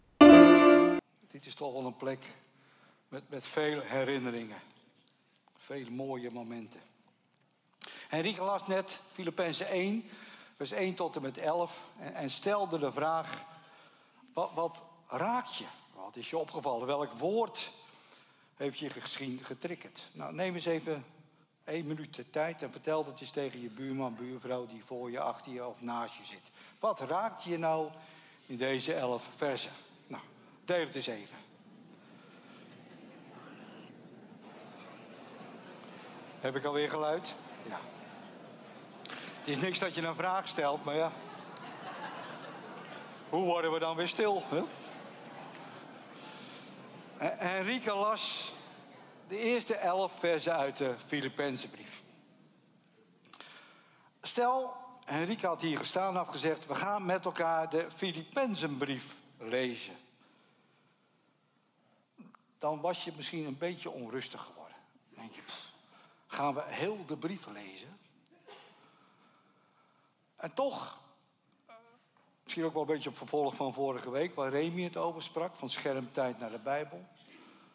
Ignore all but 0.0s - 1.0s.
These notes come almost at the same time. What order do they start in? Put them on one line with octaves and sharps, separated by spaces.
D4 F4 E4 F3